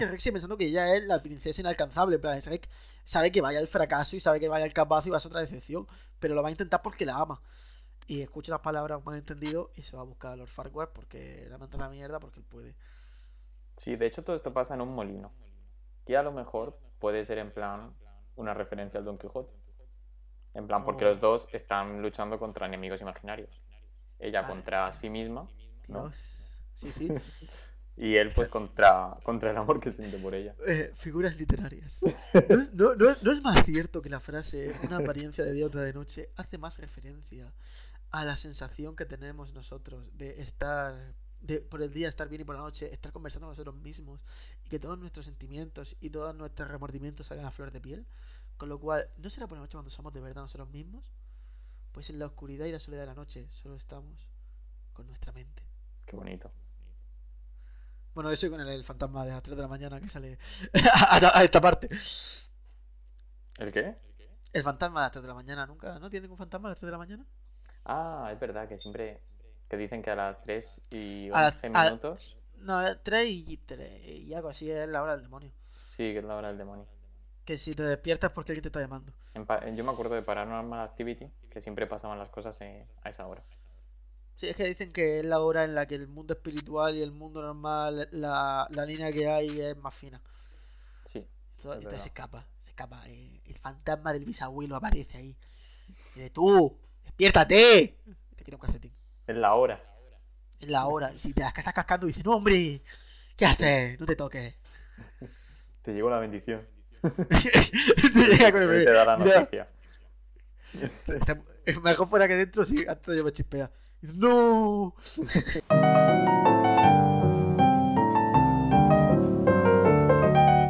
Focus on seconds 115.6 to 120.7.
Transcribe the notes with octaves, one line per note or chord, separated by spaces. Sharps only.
C3 D#3 G3 D#5
F#5
D#5
A#2 F#3 C4 D#4 F#5
A#5
A2 A3 C4 A5
F#5
A5
G2 D3 G3 A#3 D4 G5
F#2 D#3 F#3
C3 G3 C4 G5
A2 A3 D4 A#5
A5
C2 C3 D#3 A5
D#2 D3 G3 D4 G5
D#5
A2 F#3 C4
G2 F#3 C4 C5
A#4
D2 D3 A3 D4 A4
C5
D2 D3 F#3 D#5
G5
F#5